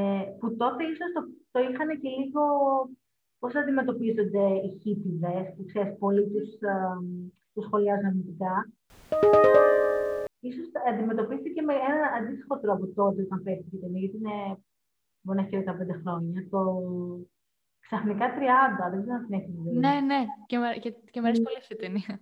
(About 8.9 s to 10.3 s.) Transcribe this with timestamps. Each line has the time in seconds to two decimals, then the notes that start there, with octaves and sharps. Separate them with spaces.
9.12 D#5
9.23 G#4
9.33 D#5
9.44 C5
9.54 D5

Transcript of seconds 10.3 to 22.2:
Ίσως αντιμετωπίστηκε με ένα αντίστοιχο τρόπο τότε όταν πέφτει η ταινία, γιατί είναι, μπορεί να έχει 15 χρόνια. Το, Ξαφνικά 30, δεν ξέρω αν την έχεις δει. Ναι, ναι, και, και, και μου αρέσει πολύ αυτή η ταινία.